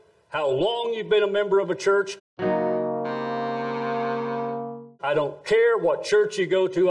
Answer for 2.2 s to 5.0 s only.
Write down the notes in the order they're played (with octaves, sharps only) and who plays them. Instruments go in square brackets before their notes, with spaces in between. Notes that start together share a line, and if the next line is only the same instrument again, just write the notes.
[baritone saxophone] A#2 [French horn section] C#3 A#3 [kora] F#3 D#4
[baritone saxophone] C3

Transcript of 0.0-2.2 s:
how long you've been a member of a church.